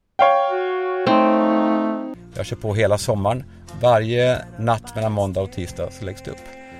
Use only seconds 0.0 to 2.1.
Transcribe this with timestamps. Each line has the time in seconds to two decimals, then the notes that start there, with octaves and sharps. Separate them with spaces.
0.19 C#5 F5 G5
0.50 F#4
1.07 A3 C4 D#4